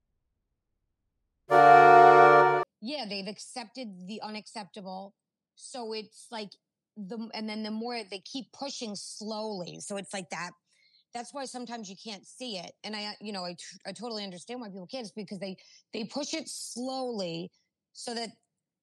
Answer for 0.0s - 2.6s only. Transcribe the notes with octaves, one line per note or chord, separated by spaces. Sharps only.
D3 F#4 A#4 D5 F5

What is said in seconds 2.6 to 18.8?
yeah they've accepted the unacceptable so it's like the and then the more they keep pushing slowly so it's like that that's why sometimes you can't see it and i you know i, tr- I totally understand why people can't it's because they they push it slowly so that